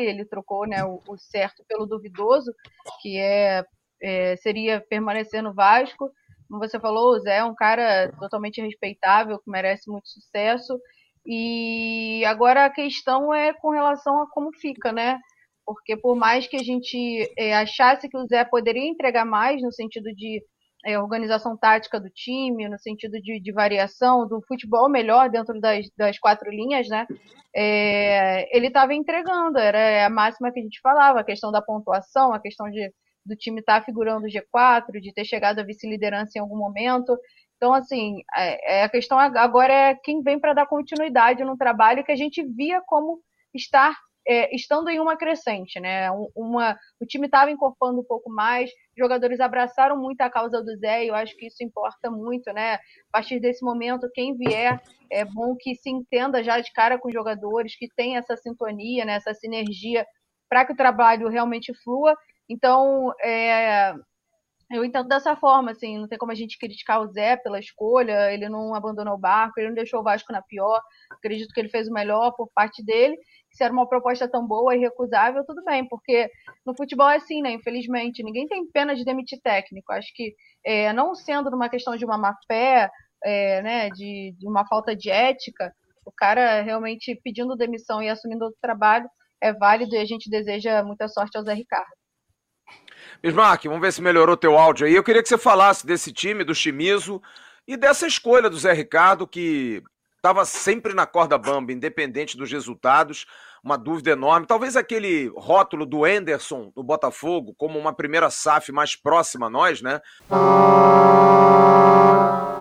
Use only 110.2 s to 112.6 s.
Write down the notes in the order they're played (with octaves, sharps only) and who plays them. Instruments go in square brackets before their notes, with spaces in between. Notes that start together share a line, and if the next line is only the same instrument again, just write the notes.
[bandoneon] C#3 F#3 G3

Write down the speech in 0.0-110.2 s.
Ele trocou né, o, o certo pelo duvidoso, que é, é, seria permanecer no Vasco. Como você falou, o Zé é um cara totalmente respeitável, que merece muito sucesso. E agora a questão é com relação a como fica, né? Porque por mais que a gente é, achasse que o Zé poderia entregar mais, no sentido de é, organização tática do time, no sentido de, de, variação, do futebol melhor dentro das, das quatro linhas, né? É, ele estava entregando, era a máxima que a gente falava, a questão da pontuação, a questão de, do time estar tá figurando o G4, de ter chegado à vice-liderança em algum momento. Então, assim, é, é a questão agora é quem vem para dar continuidade no trabalho que a gente via como estar é, estando em uma crescente, né? Uma, o time estava encorpando um pouco mais, jogadores abraçaram muito a causa do Zé, e eu acho que isso importa muito, né? A partir desse momento, quem vier, é bom que se entenda já de cara com os jogadores, que tem essa sintonia, né? essa sinergia, para que o trabalho realmente flua. Então, é, eu entendo dessa forma, assim, não tem como a gente criticar o Zé pela escolha, ele não abandonou o barco, ele não deixou o Vasco na pior, acredito que ele fez o melhor por parte dele, se era uma proposta tão boa e recusável, tudo bem, porque no futebol é assim, né, infelizmente, ninguém tem pena de demitir técnico, acho que é, não sendo numa questão de uma má fé, é, né, de, de uma falta de ética, o cara realmente pedindo demissão e assumindo outro trabalho é válido e a gente deseja muita sorte ao Zé Ricardo. Bismarck, vamos ver se melhorou teu áudio aí. Eu queria que você falasse desse time, do Chimizo, e dessa escolha do Zé Ricardo, que estava sempre na corda bamba, independente dos resultados. Uma dúvida enorme. Talvez aquele rótulo do Anderson do Botafogo, como uma primeira SAF mais próxima a nós, né?